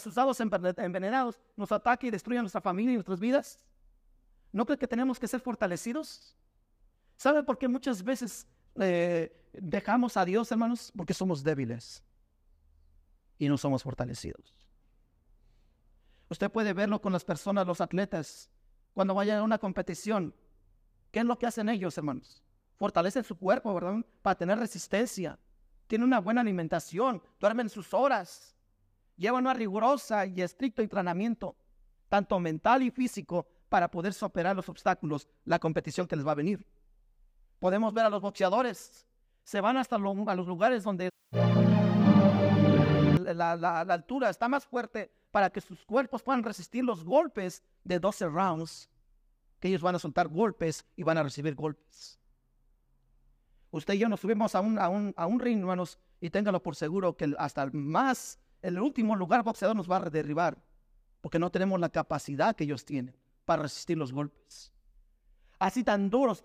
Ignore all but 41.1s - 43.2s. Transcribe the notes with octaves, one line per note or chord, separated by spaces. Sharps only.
A#2 F3 G#3 D5
D#5
G#2 D#3 G3 D4 D5
D5
F2 D3 G3 A#3